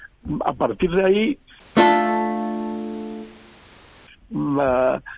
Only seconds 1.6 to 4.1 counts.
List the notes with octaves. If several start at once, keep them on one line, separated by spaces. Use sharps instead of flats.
A3 D4 F4 A4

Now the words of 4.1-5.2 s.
mm, ah,